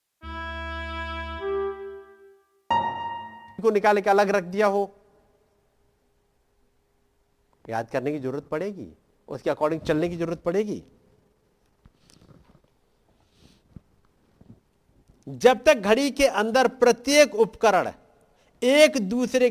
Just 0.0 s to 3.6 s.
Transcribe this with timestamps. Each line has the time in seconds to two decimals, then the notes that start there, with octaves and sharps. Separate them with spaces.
0.23 D2 E4
1.40 G4
2.71 A#5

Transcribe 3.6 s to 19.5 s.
को निकाल के अलग रख दिया हो। याद करने की ज़रूरत पड़ेगी। उसके अकॉर्डिंग चलने की ज़रूरत पड़ेगी। जब तक घड़ी के अंदर प्रत्येक उपकरण एक दूसरे